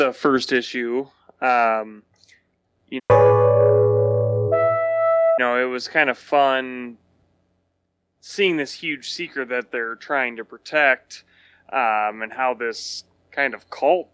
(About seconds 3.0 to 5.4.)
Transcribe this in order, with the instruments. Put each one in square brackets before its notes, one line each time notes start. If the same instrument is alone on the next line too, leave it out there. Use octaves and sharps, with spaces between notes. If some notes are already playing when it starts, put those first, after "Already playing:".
[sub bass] A2 [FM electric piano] G#4 C#5 D5 [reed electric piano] B4
[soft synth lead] E5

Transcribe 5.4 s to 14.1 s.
know, it was kind of fun seeing this huge secret that they're trying to protect, um, and how this kind of cult